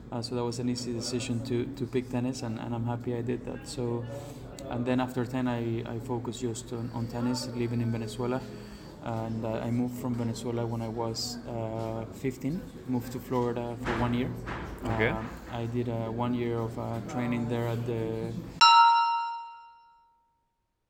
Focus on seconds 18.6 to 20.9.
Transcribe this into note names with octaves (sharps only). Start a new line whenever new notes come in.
A#5 E6 F6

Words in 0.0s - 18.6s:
So that was an easy decision to, to pick tennis, and, and I'm happy I did that. So, and then after ten, I, I focused just on, on tennis, living in Venezuela and uh, I moved from Venezuela when I was uh, 15. Moved to Florida for one year. Okay. Um, I did uh, one year of training there at the